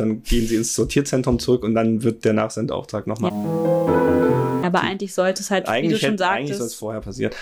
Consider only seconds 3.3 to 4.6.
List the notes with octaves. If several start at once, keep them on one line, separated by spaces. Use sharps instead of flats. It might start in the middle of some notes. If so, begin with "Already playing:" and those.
Already playing: G#2
E3
E3 C5
F2 A4
B4
F2
A4
C3